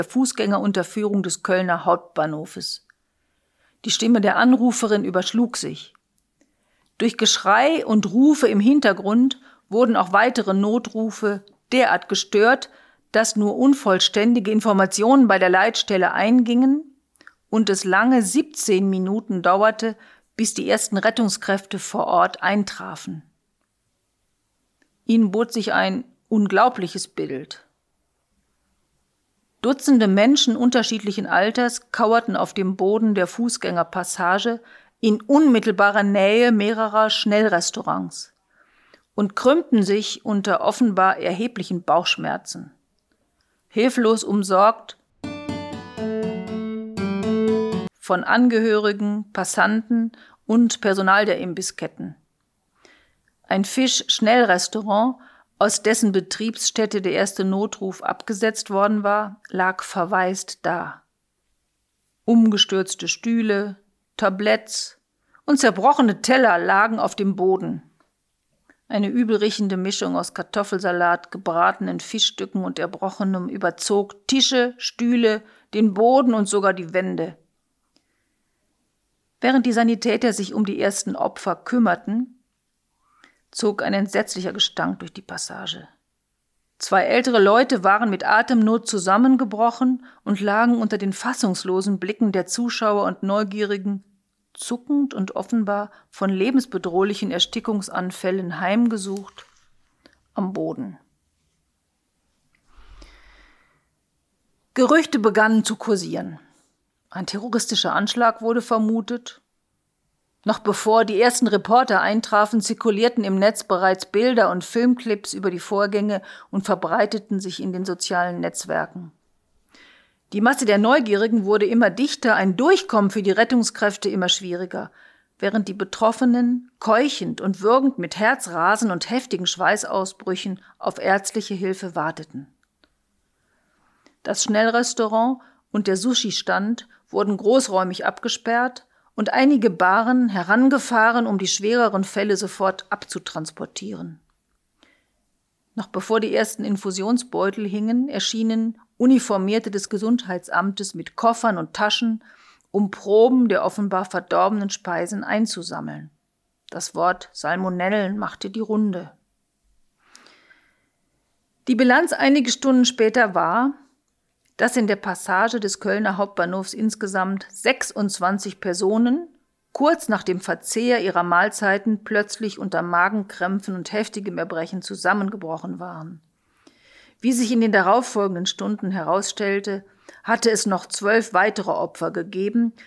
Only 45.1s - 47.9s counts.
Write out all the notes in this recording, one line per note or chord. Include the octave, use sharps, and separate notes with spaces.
D4
D4
B3
A3
F#3
A3
G3
A3
B3
F#3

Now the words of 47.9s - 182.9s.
von Angehörigen, Passanten und Personal der Imbissketten. Ein Fisch-Schnellrestaurant, aus dessen Betriebsstätte der erste Notruf abgesetzt worden war, lag verwaist da. Umgestürzte Stühle, Tabletts und zerbrochene Teller lagen auf dem Boden. Eine übelriechende Mischung aus Kartoffelsalat, gebratenen Fischstücken und Erbrochenem überzog Tische, Stühle, den Boden und sogar die Wände. Während die Sanitäter sich um die ersten Opfer kümmerten, zog ein entsetzlicher Gestank durch die Passage. Zwei ältere Leute waren mit Atemnot zusammengebrochen und lagen unter den fassungslosen Blicken der Zuschauer und Neugierigen zuckend und offenbar von lebensbedrohlichen Erstickungsanfällen heimgesucht, am Boden. Gerüchte begannen zu kursieren. Ein terroristischer Anschlag wurde vermutet. Noch bevor die ersten Reporter eintrafen, zirkulierten im Netz bereits Bilder und Filmclips über die Vorgänge und verbreiteten sich in den sozialen Netzwerken. Die Masse der Neugierigen wurde immer dichter, ein Durchkommen für die Rettungskräfte immer schwieriger. während die Betroffenen keuchend und würgend mit Herzrasen und heftigen Schweißausbrüchen auf ärztliche Hilfe warteten. Das Schnellrestaurant und der Sushi-Stand wurden großräumig abgesperrt und einige Baren herangefahren, um die schwereren Fälle sofort abzutransportieren. Noch bevor die ersten Infusionsbeutel hingen, erschienen Uniformierte des Gesundheitsamtes mit Koffern und Taschen, um Proben der offenbar verdorbenen Speisen einzusammeln. Das Wort Salmonellen machte die Runde. Die Bilanz einige Stunden später war, dass in der Passage des Kölner Hauptbahnhofs insgesamt 26 Personen kurz nach dem Verzehr ihrer Mahlzeiten plötzlich unter Magenkrämpfen und heftigem Erbrechen zusammengebrochen waren. Wie sich in den darauffolgenden Stunden herausstellte, hatte es noch zwölf weitere Opfer gegeben,